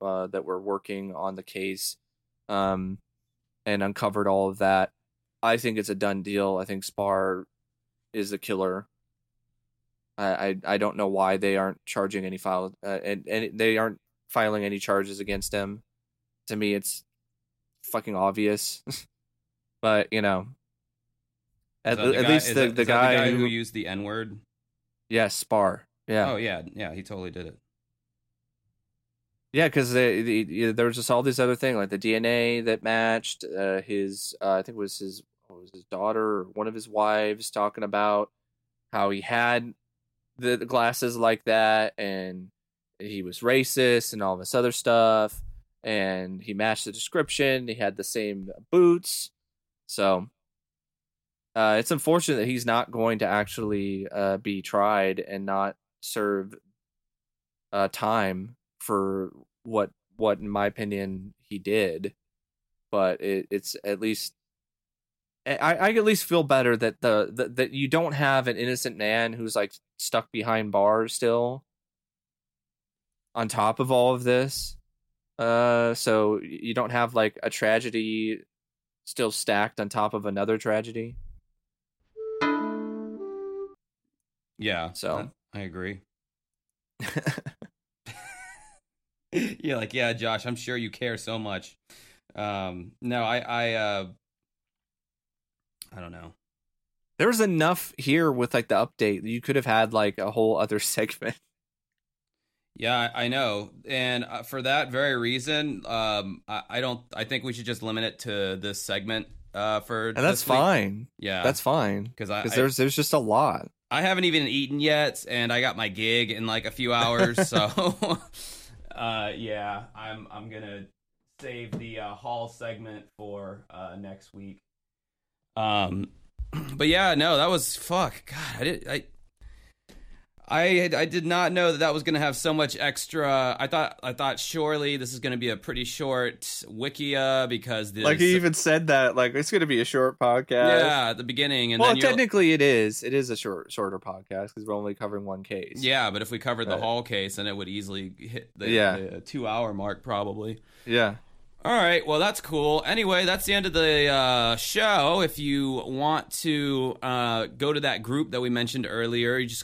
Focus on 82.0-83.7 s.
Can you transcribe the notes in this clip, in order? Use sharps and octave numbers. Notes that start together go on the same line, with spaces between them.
A4
D4 E4 D#5
A3
G4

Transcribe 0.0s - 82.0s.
uh, that were working on the case, um, and uncovered all of that. I think it's a done deal. I think Sparre is the killer. I, I, I don't know why they aren't charging any file uh, and and they aren't filing any charges against him. To me, it's fucking obvious. but you know, at, the at guy- least the, that- the is that guy, who who, used the N word. Yeah, Sparre, yeah, Oh yeah, yeah, he totally did it. yeah, because the, the, there was just all these other things like the DNA that matched uh, his, uh, I think it was his, what was his daughter or one of his wives talking about how he had the, the glasses like that and he was racist and all this other stuff. And he matched the description. He had the same boots. So uh, it's unfortunate that he's not going to actually uh, be tried and not serve uh, time for what what in my opinion he did. But it, it's at least I, I at least feel better that the, the that you don't have an innocent man who's like stuck behind bars still on top of all of this. Uh so you don't have like a tragedy still stacked on top of another tragedy